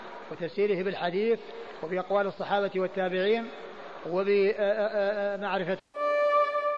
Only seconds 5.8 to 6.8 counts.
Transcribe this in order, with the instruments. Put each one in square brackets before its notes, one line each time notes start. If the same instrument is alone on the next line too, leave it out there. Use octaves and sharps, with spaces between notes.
[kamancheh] D5